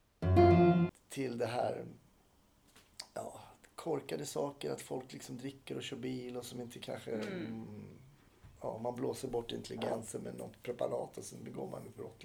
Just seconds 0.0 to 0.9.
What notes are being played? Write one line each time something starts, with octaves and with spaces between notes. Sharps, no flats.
F#2
F4
F3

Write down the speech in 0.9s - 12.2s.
till det här ja, korkade saker, att folk liksom dricker och kör bil och som inte kanske mm. ja, man blåser bort intelligensen med något preparat och sen begår man ett brott.